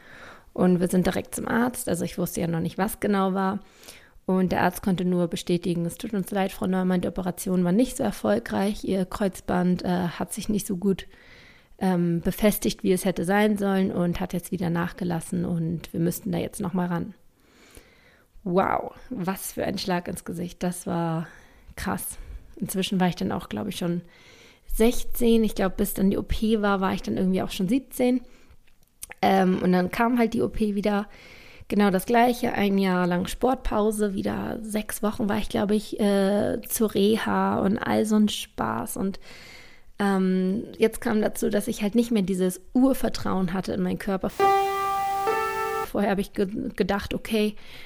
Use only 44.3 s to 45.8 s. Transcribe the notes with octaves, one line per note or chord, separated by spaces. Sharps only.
G4
A4